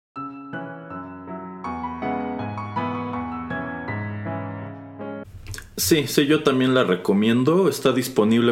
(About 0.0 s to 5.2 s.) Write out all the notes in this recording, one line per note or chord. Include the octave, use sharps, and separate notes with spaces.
C#3 E6
E3 C#4 F#6
F#2 E6
F#3 E4
E2 C#6
B5
C#3 G#3 B3 E4 F#5
F#5
G#2 G#5
C#6
E3 B3 E4 B5
C#6
E2 C#6
E6
E3 C#4 E4 G#6
G#2 B6
E3 C#4 E4
C#3
G#3 C#4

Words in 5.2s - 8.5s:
Sí, sí, yo también la recomiendo. Está disponible.